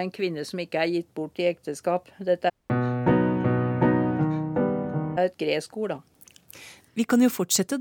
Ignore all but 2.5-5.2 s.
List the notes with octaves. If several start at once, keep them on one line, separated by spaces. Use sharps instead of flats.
B2
F#3 B3 D#4
B2
F#3 B3 D#4
D#3
G3 B3
D#3